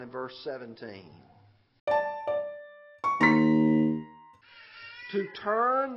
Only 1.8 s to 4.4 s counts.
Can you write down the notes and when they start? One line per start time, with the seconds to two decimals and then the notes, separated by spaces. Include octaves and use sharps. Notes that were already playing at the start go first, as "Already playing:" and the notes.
1.87 D5 A5
2.27 D5
3.04 C#6
3.21 D#2 A#5 C6 B6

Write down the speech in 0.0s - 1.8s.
and verse 17